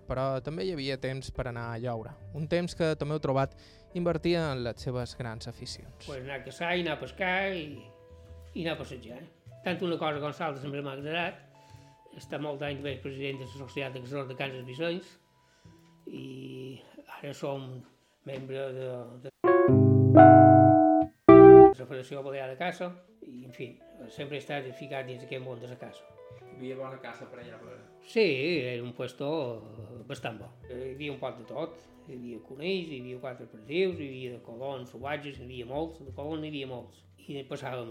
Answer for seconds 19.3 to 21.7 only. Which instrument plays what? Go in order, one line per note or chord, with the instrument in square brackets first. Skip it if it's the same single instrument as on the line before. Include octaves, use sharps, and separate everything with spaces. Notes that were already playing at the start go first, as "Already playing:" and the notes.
[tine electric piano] F4 F#4 C#5
G#2 C3
[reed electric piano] D#4 E5 F#5
[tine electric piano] B1 E5 D6 [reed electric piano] E4 [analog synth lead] G4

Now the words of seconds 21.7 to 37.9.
la Federació Balear de Caça i, en fi, sempre he estat ficat dins aquest món de la caça. Hi havia bona caça per allà. Per... Sí, era un puesto bastant bo. Hi havia un poc de tot. Hi havia conills, hi havia quatre perdius, hi havia colons salvatges, hi havia molts, de colons hi havia molts. I passàvem